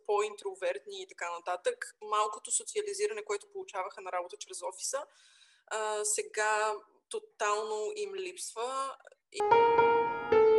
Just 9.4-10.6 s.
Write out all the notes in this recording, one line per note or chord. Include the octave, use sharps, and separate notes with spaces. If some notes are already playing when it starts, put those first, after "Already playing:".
Already playing: G#4
A#4
A#4
A4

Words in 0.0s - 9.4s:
по-интровертни и така нататък, малкото социализиране, което получаваха на работа чрез офиса, а, сега тотално им липсва и